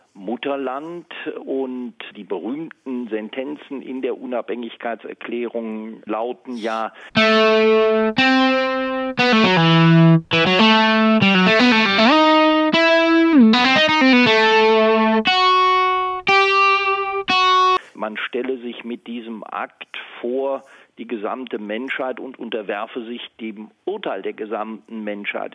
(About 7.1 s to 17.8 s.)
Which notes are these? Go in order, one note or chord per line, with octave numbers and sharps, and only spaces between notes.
A3
C4
B3
A3
F#3
E3
E3
F#3
A3
G3
F#3
A3
B3
A3
G3
A3
D#4
E4
A3
B3
C4
D#4
D#4
C4
B3
A3
F#4
G4
F#4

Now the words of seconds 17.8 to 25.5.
man stelle sich mit diesem Akt vor die gesamte Menschheit und unterwerfe sich dem Urteil der gesamten Menschheit.